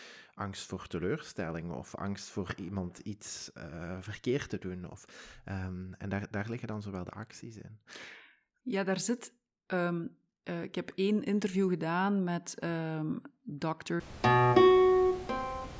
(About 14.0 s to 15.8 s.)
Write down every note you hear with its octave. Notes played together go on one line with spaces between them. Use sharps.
B2
F#4
C4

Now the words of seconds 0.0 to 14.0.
angst voor teleurstelling of angst voor iemand iets uh, verkeerd te doen? Of, um, en daar, daar liggen dan zowel de acties in. Ja, daar zit. Um, uh, ik heb één interview gedaan met um, Dr.